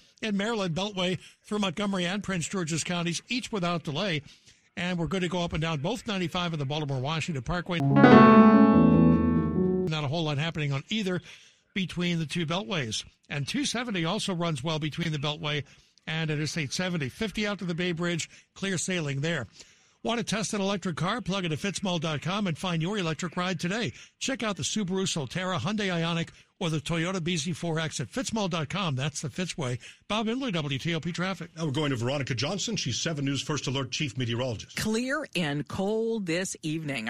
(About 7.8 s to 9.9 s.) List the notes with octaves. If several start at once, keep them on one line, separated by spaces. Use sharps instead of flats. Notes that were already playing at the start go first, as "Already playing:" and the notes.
Already playing: C#3
G#3
C#4
B3
B2 A3
G#3
C#4
E2
E2
E2
D#2
F#3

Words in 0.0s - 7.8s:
In Maryland, Beltway through Montgomery and Prince George's counties, each without delay. And we're good to go up and down both 95 and the Baltimore Washington Parkway.